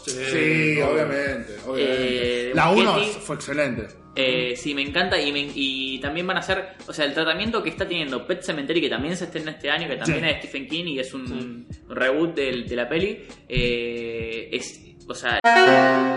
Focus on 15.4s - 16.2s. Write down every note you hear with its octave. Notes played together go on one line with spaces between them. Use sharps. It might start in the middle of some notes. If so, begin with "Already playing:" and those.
A#3
F#4
C3